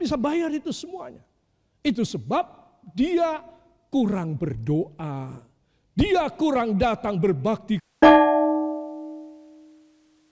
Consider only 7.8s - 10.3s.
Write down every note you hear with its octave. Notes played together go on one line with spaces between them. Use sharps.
D#4 D5 E5 F#5 A5 D6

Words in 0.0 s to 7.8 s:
bisa bayar itu semuanya. Itu sebab dia kurang berdoa. Dia kurang datang berbakti